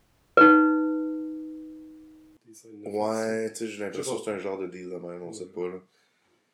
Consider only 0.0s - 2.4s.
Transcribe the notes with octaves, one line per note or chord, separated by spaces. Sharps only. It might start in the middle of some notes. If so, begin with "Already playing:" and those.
D#4 B4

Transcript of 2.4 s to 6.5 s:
Ouais, tu sais, j'ai l'impression que c'est un genre de deal de même, on sait pas, là.